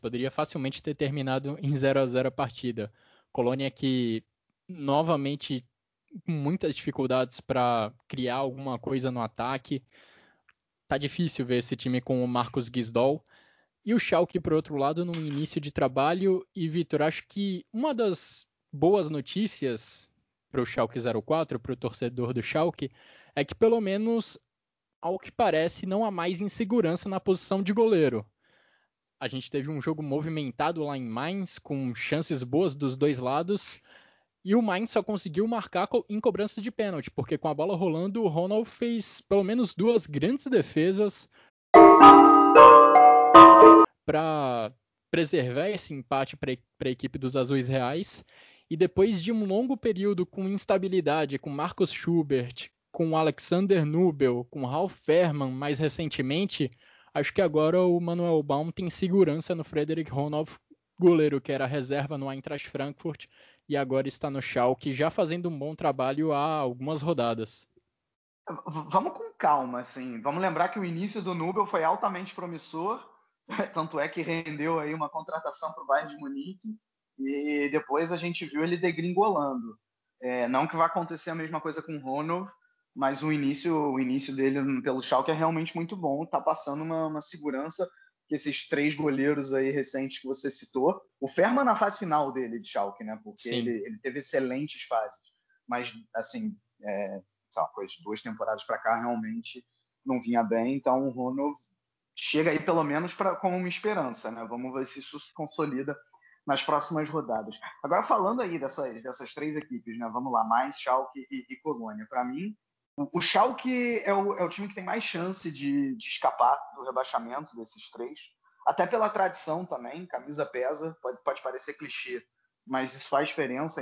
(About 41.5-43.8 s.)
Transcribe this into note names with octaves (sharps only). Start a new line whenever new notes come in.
E4 G4 A4 D#5 F5
D4 G5 B5 D#6 E6
A#4 C5 D5 A#5 C6 D6
F#5
E4 C#5 E5 B5 C6 D#6
E4 A4 D#5 C6